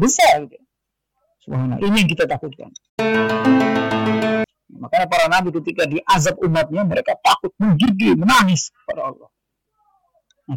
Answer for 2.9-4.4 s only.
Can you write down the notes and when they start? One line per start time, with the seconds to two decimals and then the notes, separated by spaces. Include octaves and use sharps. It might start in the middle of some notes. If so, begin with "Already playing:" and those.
2.99 A3
3.14 A2
3.29 A2
3.45 C4
3.60 A3
3.75 A2
3.91 A2
4.06 A3
4.22 A3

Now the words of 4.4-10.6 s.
Makanya para nabi ketika diazab umatnya mereka takut, menggigil, menangis kepada Allah. Nah